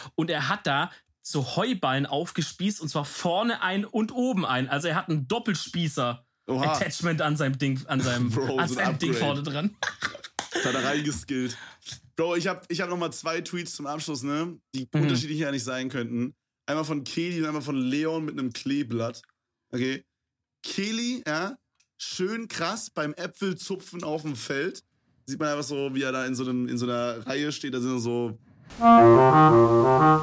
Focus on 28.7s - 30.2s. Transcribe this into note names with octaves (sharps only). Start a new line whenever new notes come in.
A#3
A#2
C3
D#3
A#2
A#2
C3
D#3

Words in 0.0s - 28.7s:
Und er hat da so Heuballen aufgespießt und zwar vorne ein und oben ein. Also er hat einen Doppelspießer. Oha. Attachment an seinem Ding, an seinem, Bro, an seinem Ding vorne dran. Das hat er reingeskillt. Bro, ich habe ich hab noch mal zwei Tweets zum Abschluss, ne? Die mhm. unterschiedlich ja nicht sein könnten. Einmal von Kelly und einmal von Leon mit einem Kleeblatt. Okay. Kelly, ja, schön krass beim Äpfelzupfen auf dem Feld. Sieht man einfach so, wie er da in so, einem, in so einer Reihe steht. Da sind so